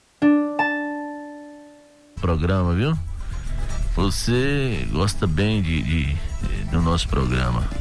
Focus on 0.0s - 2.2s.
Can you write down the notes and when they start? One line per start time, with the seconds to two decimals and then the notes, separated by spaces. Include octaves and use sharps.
0.22 D4
0.59 A5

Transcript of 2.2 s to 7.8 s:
programa, viu? Você gosta bem de, de- de- do nosso programa.